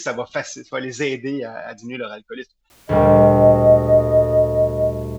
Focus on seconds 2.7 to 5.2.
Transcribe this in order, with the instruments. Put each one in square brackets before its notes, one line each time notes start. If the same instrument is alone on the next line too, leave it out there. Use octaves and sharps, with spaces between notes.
[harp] D2 A#2 G3 [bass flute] D#5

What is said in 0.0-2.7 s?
Ça va, facile, ça va les aider à, à diminuer leur alcoolisme.